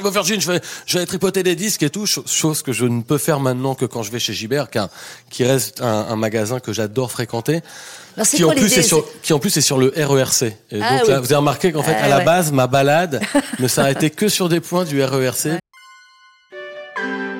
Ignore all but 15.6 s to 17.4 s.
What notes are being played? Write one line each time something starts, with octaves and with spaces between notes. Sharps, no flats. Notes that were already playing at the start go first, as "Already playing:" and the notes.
C6 F#6
F#4 D5
G3 C4 G4 A4 B4 B5 G6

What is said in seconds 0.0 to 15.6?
au Virgin, je vais, je vais tripoter des disques et tout, cho- chose que je ne peux faire maintenant que quand je vais chez Gibert, qui reste un, un magasin que j'adore fréquenter. Alors, Qui en, plus est sur, qui en plus est sur le RERC. Et Ah donc là, vous avez remarqué qu'en fait, Ah à la ouais. base, ma balade ne s'arrêtait que sur des points du RERC Ouais.